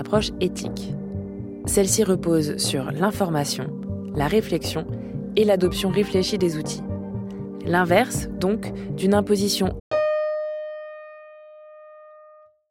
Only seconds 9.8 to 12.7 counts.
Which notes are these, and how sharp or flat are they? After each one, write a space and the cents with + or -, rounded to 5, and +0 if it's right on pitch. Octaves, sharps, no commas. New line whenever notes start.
D#5 -30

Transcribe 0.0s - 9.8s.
approche éthique. Celle-ci repose sur l'information, la réflexion et l'adoption réfléchie des outils. L'inverse, donc, d'une imposition